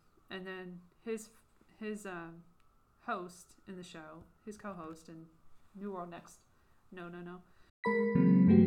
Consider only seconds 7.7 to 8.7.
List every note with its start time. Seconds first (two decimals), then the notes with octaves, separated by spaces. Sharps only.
7.84 G#3 A#4 B5 B6
8.15 C#3 E3 F#3 G#3 A#3 C4
8.47 G2 F#3 A3 B3 F#4 G4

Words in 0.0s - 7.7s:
And then his his um, host in the show, his co-host in New World Next, no, no, no,